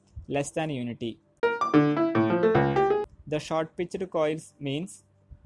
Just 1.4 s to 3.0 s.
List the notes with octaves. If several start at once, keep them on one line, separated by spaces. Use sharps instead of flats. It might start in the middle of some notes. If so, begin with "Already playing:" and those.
A#4
D6
D3
E4
A2
F3
A3
C#2
G4
G#4